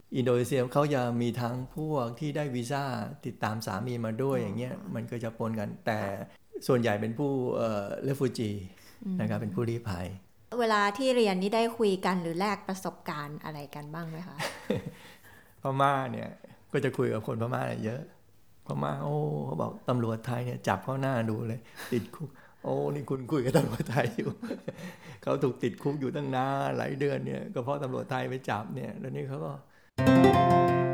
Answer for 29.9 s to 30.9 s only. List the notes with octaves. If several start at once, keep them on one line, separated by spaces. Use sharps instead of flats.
C3
C4
F3
G4
C3 F4
F3
C3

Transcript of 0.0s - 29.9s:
อินโดนีเซียเขาจะมีทั้งพวกที่ได้วีซ่าติดตามสามีมาด้วยอย่างเงี้ยมันก็จะปนกัน แต่ส่วนใหญ่เป็นผู้เอ่อเลฟูจีนะครับเป็นผู้ลี้ภัยเวลาที่เรียนนี่ได้คุยกันหรือแลกประสบการณ์อะไรกันบ้างไหมคะพม่าเนี่ยก็จะคุยกับคนพม่าเยอะพม่าโอ้เขาบอกตำรวจไทยเนี่ยจับเข้าหน้าดูเลยติดคุกโอ้นี่คุณคุยกับตำรวจไทยอยู่เขาถูกติดคุกอยู่ตั้งนานหลายเดือนเนี่ยก็เพราะตำรวจไทยไปจับเนี่ยแล้วนี่เขาก็